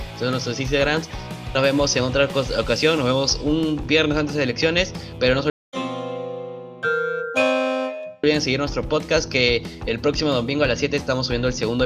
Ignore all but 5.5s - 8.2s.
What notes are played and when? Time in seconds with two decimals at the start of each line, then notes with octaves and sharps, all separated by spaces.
5.73 B2 F3 C4
6.83 E3 A#4 F6 G6
7.36 C4 A4 C#5 D#5 G#5 D#7